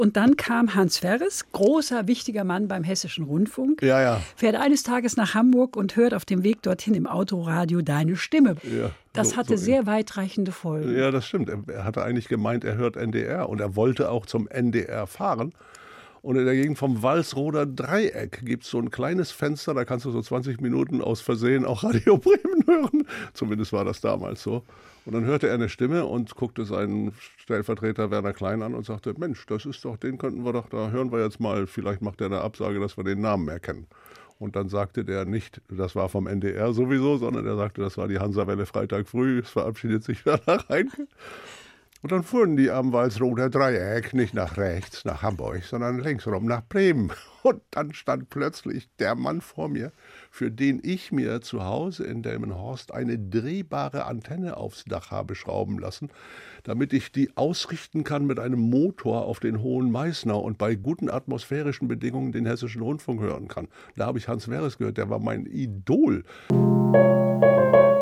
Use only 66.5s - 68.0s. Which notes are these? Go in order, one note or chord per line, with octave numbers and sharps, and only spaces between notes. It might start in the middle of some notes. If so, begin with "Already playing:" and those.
Already playing: C3 F3 G#3
C#5
C#5
C5
C#5